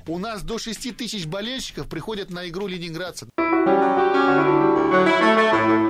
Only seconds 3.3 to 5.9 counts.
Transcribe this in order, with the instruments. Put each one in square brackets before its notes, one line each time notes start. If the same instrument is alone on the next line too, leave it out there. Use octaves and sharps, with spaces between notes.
[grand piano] E4
F#4
[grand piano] G3 G4 [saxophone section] C#4
[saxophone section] F#3
[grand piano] F#4 [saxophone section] G4
[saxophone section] C#4
[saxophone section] D3 [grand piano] F#4
[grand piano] E4
[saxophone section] D4 [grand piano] F#4
[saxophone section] G3
D2
F#3
E4
A3
A3
[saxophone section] A2 [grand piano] E4
[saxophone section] A2